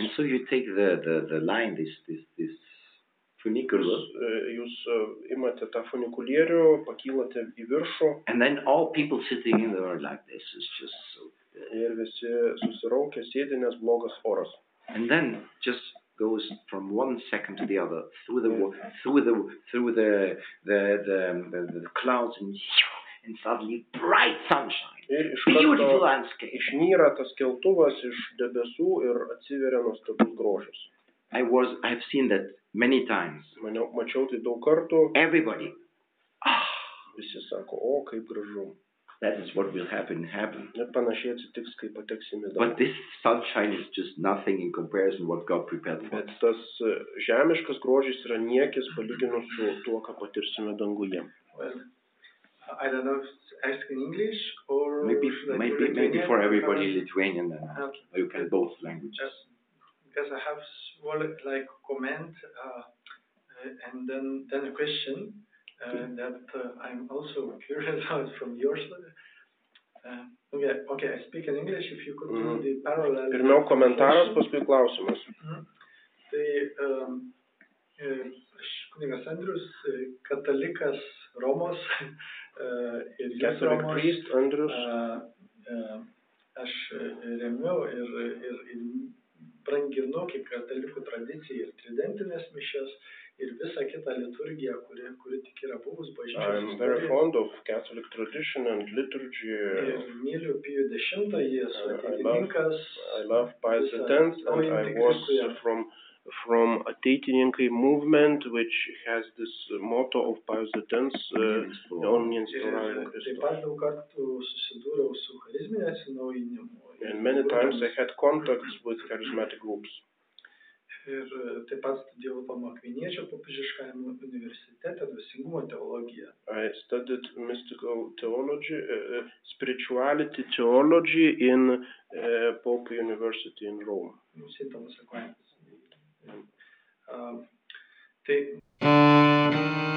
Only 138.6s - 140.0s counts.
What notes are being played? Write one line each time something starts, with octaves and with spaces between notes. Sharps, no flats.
D3
D#3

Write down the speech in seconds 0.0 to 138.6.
And so you take the, the, the line, this, this, this Jūs, funicular, e, jūs e, imate tą funikulierių, pakylate į viršų And then all people sitting in there are like, this is just so. ir visi susiraukia sėdi, nes blogas oras. And then just goes from one second to the other through the through the through the the the, the, the clouds and and suddenly bright sunshine, Ir iš beautiful karto landscape. išnyra tas keltuvas iš debesų ir atsiveria nuostabus grožis. I was I've seen that many times. Maniau, mačiau tai daug kartų, Everybody, ah, visi sako, o kaip gražu. that is what will happen in heaven. Ir panašiai atsitiks, kai pateksime į But dangų. this sunshine is just nothing in comparison what God prepared for Bet us. tas e, žemiškas grožis yra niekis palyginus su tuo, ką patirsime danguje. Well, I don't know if it's asked in English or Maybe should I do maybe maybe for everybody Lithuanian and Okay. you can both languages. Just because I have small like comment uh, uh, and then then a question uh, that uh, I'm also curious about from your side. Uh, okay, okay, I speak in English. If you could Mhm. do the parallel. Pirmiau komentaras, translation. paskui klausimas. Mhm. Tai um, e, aš kunigas Andrius, e, katalikas Romos ir jūs Catholic Romos. priest Andrius. a, e, Aš e, remiu ir, ir, ir branginu kaip katalikų tradiciją ir tridentinės mišes ir visą kitą liturgiją, kuri, kuri tik yra buvus bažnyčios I'm very fond of Catholic tradition and liturgy. Ir myliu Pijų dešimtąjį, esu I- I love- ateitininkas. I love Pius X and I was from from Ateitininkai movement which has this motto of Pius X, uh, Omniens Ir Torah taip Christus. pat daug kartų susidūriau su charizminė atsinaujinimu. And many times I had contacts with charismatic groups. Ir e, taip pat studijavau Tomo Akviniečio popiežiškajame universitete dvasingumo teologiją. I studied mystical theology, uh, uh, spirituality theology in uh, Pope University in Rome. St. Thomas Aquinas. Um, tai